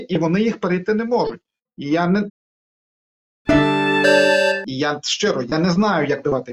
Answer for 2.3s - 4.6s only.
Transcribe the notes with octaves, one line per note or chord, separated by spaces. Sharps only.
D3 G3 D4 A4 E5 A5
C#5 D5 G6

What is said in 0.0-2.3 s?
і вони їх перейти не можуть. І я не